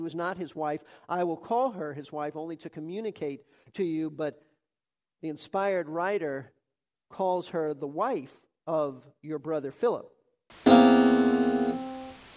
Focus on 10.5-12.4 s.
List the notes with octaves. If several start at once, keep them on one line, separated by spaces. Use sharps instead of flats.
E2 A#3 C4